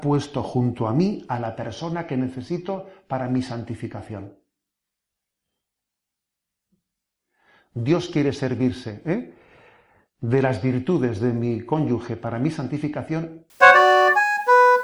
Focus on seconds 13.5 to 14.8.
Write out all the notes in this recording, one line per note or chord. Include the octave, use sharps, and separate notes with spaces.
C5 C#5 F#5
F#4 D5
G#5
B4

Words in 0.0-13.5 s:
puesto junto a mí a la persona que necesito para mi santificación. Dios quiere servirse ¿eh? de las virtudes de mi cónyuge para mi santificación